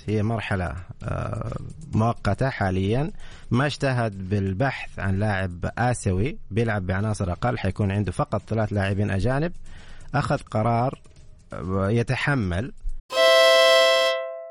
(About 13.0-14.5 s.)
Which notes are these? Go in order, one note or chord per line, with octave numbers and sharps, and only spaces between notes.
C5 E5